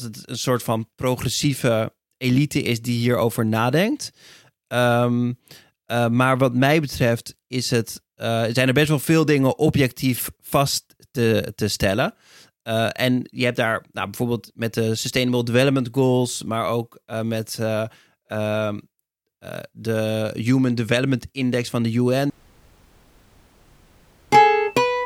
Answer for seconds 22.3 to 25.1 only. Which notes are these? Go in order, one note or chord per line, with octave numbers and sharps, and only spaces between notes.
G#4 A4
B4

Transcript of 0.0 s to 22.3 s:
het een soort van progressieve elite is die hierover nadenkt. Um, uh, maar wat mij betreft is het, uh, zijn er best wel veel dingen objectief vast te, te stellen. Uh, en je hebt daar nou, bijvoorbeeld met de Sustainable Development Goals, maar ook met uh, de Human Development Index van de UN.